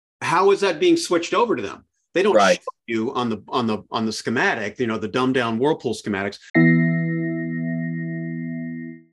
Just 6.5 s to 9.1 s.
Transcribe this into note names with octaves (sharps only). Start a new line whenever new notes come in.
E3 B3 E4 E5 A#6 C7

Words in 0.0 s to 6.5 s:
how is that being switched over to them? They don't right. show you on the on the on the schematic, you know, the dumbed down Whirlpool schematics.